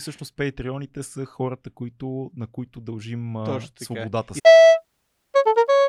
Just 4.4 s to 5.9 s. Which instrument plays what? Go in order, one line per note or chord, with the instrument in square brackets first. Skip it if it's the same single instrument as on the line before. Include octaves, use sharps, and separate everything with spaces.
[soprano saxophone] E5
C#5
A4
A#4
C#5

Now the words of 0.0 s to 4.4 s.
Всъщност патреоните са хората, които, на които дължим Точно така. свободата си.